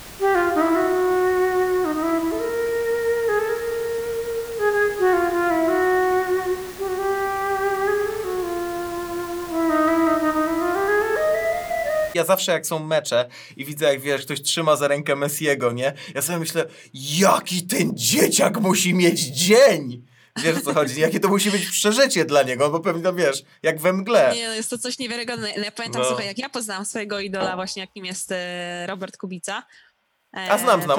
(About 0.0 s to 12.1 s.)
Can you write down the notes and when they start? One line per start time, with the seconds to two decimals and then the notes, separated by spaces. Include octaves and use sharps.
0.20 G4
0.35 F4
0.55 D#4
0.61 E4
0.76 F#4
1.85 D#4
1.96 D#4
2.03 E4
2.21 E4
2.32 A4
2.40 A#4
3.28 G#4
3.39 A4
3.49 A#4
4.59 G#4
4.73 G#4
4.99 F#4
5.13 F4
5.32 F4
5.51 E4
5.68 F#4
6.78 G4
6.88 F#4
6.98 G4
7.88 G#4
8.06 A4
8.24 F#4
8.43 F4
9.51 E4
9.69 D#4
9.88 E4
10.07 D#4
10.21 D#4
10.34 D#4
10.47 E4
10.61 F4
10.75 G4
10.88 G#4
11.02 A4
11.16 D#5
11.34 E5
11.52 F5
11.70 E5
11.85 D5
11.89 D#5